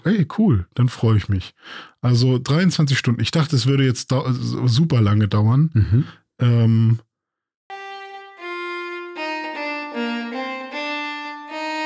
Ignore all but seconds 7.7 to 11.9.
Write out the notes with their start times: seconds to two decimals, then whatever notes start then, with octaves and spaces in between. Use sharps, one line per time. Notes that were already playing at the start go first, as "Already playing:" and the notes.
Already playing: G4
8.39 F4
9.17 D#4
9.55 D4
9.94 A#3
10.33 C4
10.72 D4
11.49 D#4